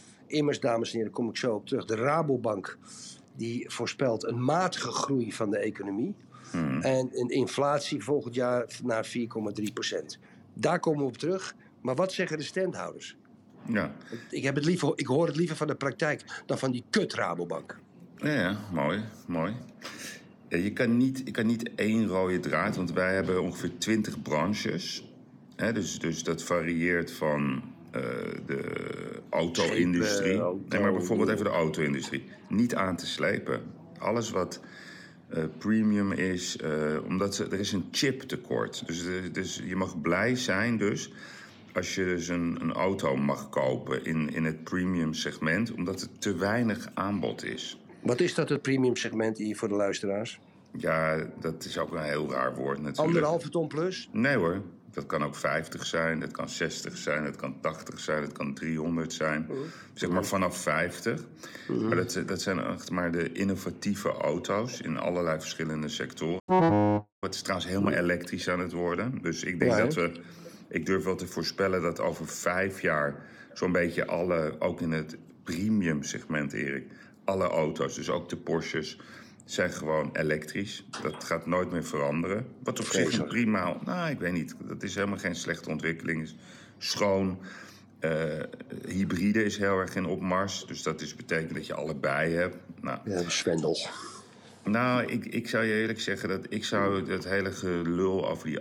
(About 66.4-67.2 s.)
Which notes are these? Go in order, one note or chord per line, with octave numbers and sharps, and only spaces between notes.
F#3
E3
G#2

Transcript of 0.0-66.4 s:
Immers, dames en heren, kom ik zo op terug. De Rabobank die voorspelt een matige groei van de economie. En een inflatie volgend jaar naar 4,3 procent. Daar komen we op terug. Maar wat zeggen de standhouders? ja. Ik, heb het liever, ik hoor het liever van de praktijk dan van die kut Rabobank. Ja, ja, mooi, mooi. Ja, je, kan niet, je kan niet één rode draad, want wij hebben ongeveer 20 branches. Hè, dus, dus dat varieert van de auto-industrie. Auto. nee, maar bijvoorbeeld even de auto-industrie. Niet aan te slepen. Alles wat eh, premium is, eh, omdat ze, er is een chiptekort. Dus, eh, dus je mag blij zijn dus als je dus een, een auto mag kopen in, in het premium segment, omdat er te weinig aanbod is. Wat is dat, het premium segment hier voor de luisteraars? Ja, dat is ook een heel raar woord natuurlijk. Anderhalve ton plus? Nee hoor, dat kan ook 50 zijn, dat kan 60 zijn, dat kan 80 zijn, dat kan 300 zijn. Zeg maar vanaf 50. Maar dat, dat zijn echt maar de innovatieve auto's in allerlei verschillende sectoren.